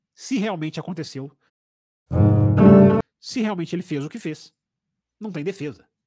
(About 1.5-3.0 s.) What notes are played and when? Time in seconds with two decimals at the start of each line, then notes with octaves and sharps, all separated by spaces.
2.11 F1 G#2
2.57 C#2 G2 A3 D4